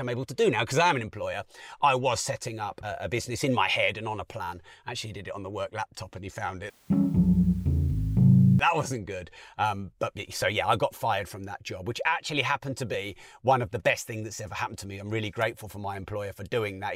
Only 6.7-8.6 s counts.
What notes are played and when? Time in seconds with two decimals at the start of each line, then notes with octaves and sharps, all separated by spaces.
6.90 E3 G3 A#3 C#4
7.14 B1 F#2 F3 F#3
7.66 E2 C#3
7.89 G#1
8.17 G#2 C3 F#3